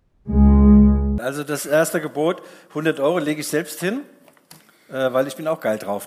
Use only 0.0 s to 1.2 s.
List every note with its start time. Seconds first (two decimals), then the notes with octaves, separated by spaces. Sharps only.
0.28 C#2 G#3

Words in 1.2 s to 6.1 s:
Also das erste Gebot, 100 Euro lege ich selbst hin, äh, weil ich bin auch geil drauf.